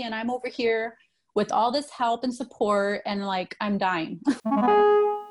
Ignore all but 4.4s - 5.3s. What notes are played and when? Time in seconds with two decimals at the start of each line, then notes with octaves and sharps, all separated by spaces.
4.45 A3
4.51 C#4
4.56 G#3
4.62 B3
4.67 G#4